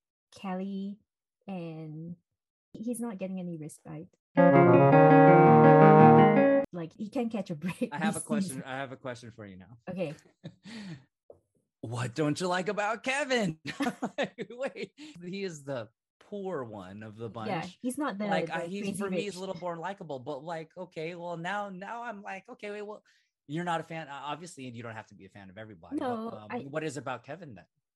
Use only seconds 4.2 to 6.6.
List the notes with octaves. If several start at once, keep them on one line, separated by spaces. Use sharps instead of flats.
F3 C#4
C#3 F3
B2
C#3 C#4
D#3 C#4
C#4
F3
A#2
C#4
G#3
A#2
G#3
C#4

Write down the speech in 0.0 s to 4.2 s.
Kelly, and he's not getting any respite.